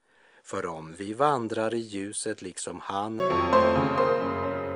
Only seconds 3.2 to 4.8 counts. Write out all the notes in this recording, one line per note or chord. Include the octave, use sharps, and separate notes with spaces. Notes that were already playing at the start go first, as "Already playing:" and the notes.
Already playing: C3 F#3 C#5 C#6
F2
A3 C5 C6
C#3
A#3 C5 C6
F#2
C#4